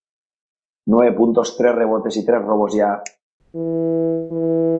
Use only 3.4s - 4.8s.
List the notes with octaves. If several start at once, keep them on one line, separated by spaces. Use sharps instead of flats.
E3
E3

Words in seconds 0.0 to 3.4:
Nueve puntos, tres rebotes y tres robos ya